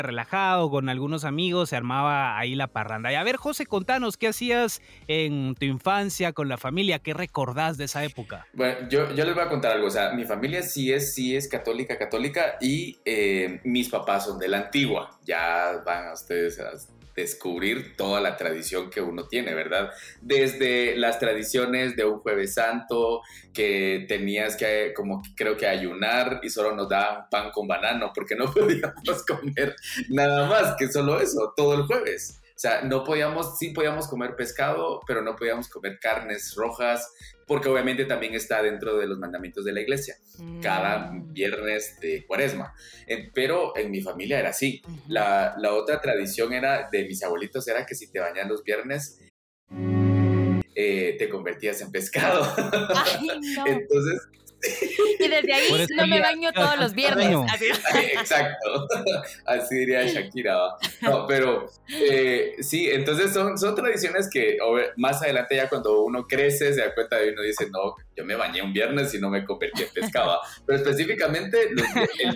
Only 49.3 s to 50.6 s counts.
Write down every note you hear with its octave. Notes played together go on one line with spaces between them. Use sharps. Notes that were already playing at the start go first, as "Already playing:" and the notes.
G#2 F#3 C#4 F#4